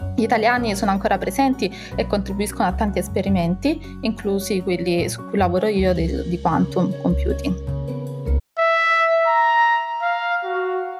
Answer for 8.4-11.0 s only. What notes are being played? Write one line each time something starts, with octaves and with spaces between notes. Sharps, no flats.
E5
A#5
F5
F#4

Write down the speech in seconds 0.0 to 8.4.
Gli italiani sono ancora presenti e contribuiscono a tanti esperimenti, inclusi quelli su cui lavoro io di, di quantum computing.